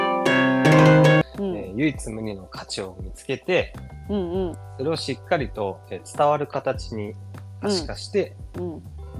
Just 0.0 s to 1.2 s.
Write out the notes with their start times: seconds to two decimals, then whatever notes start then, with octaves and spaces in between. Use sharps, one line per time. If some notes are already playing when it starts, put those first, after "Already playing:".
Already playing: F3 G3 C4 D5
0.25 C3 C#5
0.65 D#3 C#5
0.72 C5
0.79 B4
0.85 C5
1.04 D#3 C#5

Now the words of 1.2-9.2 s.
うん。えー唯一無二の価値を見つけて、うん。うん。それをしっかりと、えー伝わる形に可視化して、うん。